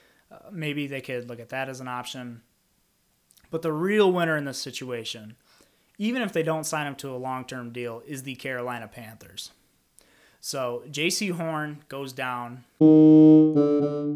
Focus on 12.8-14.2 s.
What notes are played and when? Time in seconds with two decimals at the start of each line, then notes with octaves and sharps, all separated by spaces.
12.81 D#3
13.56 D3
13.81 D3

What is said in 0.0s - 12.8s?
uh, maybe they could look at that as an option. But the real winner in this situation, even if they don't sign him to a long term deal, is the Carolina Panthers. So Jaycee Horn goes down.